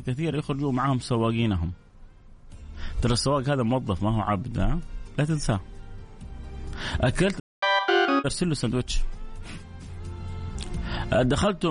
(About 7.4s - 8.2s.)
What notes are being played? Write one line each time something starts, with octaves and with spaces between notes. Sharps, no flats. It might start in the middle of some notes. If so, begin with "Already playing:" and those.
D5 G5 B5
F4 G4 F#5
C#4 D#6